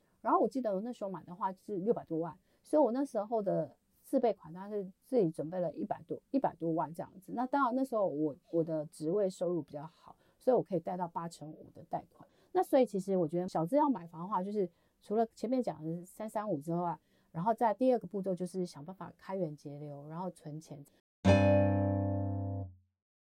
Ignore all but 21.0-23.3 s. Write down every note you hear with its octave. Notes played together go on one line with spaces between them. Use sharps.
G2 C4 F#4 D5 G#5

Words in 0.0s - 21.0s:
然后我记得我那时候买的话是六百多万，所以我那时候的自备款但是自己准备了一百多一百多万这样子。那当然那时候我我的职位收入比较好，所以我可以贷到八成五的贷款。那所以其实我觉得小资要买房的话，就是除了前面讲的三三五之外，然后在第二个步骤就是想办法开源节流，然后存钱。